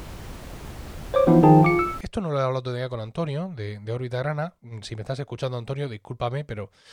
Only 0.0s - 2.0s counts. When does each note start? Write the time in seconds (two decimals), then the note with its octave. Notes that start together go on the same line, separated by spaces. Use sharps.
1.14 C5 C#5 D6
1.27 E3 F3 B3 D#4 E4
1.43 D#3 F3 D#4 G#4 G5 A5
1.63 F4 D6 C#7
1.79 E6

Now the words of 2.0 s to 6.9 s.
Esto no lo he hablado todavía con Antonio de, de Órbita Grana. Si me estás escuchando, Antonio, discúlpame, pero